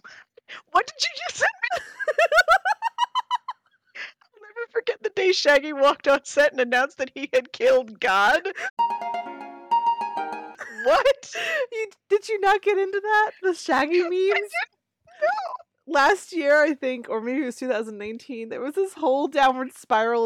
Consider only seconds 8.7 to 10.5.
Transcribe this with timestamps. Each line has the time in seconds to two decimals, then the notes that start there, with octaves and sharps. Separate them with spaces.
8.79 A#5
8.90 G#5
9.01 F5
9.14 F5
9.26 C#4 F4
9.41 G#5
9.71 A#5
9.86 A#5
10.01 G#5
10.16 D#4 A#4 G5
10.32 G#5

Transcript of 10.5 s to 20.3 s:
What? you, did you not get into that? The Shaggy memes? Last year, I think, or maybe it was 2019, there was this whole downward spiral